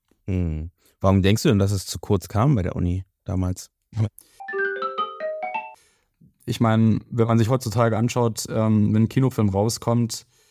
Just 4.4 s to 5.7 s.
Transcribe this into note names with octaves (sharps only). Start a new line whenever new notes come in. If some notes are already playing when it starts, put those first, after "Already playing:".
Already playing: G5
G4 A6
G6
F#6
C5
E6
A4 D#6
D#5
F#5
A5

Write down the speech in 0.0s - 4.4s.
Hm. Warum denkst du denn, dass es zu kurz kam bei der Uni damals?